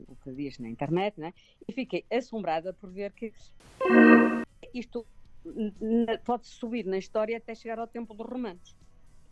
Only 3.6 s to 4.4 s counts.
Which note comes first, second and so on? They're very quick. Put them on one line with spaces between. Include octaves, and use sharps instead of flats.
C5 F#4 A#3 D#4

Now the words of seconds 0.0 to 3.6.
o que diz na internet, né? e fiquei assombrada por ver que